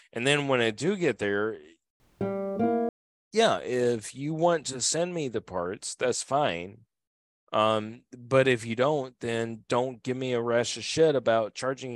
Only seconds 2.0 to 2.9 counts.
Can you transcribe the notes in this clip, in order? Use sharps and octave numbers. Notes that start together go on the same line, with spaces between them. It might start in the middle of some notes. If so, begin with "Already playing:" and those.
G3
A#3 E4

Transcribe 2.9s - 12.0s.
yeah, if you want to send me the parts, that's fine. Um, but if you don't, then don't give me a rush of shit about charging